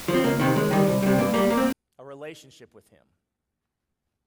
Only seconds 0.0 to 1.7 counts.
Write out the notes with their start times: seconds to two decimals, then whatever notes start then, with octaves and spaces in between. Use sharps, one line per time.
0.08 F3
0.14 C4
0.24 C#2 A#3
0.40 C3 D#3
0.56 D#2 G#3
0.71 D#3 G3
0.87 C2
1.03 C3 G3
1.18 G2 A#3
1.34 G3 A#3
1.50 A#3
1.57 C4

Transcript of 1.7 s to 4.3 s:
a relationship with Him.